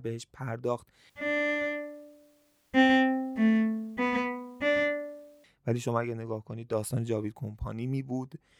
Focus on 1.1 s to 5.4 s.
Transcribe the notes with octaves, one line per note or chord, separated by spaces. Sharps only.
D4
C4
A3
B3
D4